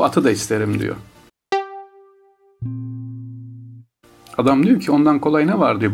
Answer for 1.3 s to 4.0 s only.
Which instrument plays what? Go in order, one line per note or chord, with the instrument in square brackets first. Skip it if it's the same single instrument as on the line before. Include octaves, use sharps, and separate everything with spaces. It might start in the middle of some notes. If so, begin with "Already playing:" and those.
[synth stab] G4
[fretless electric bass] A#2 C4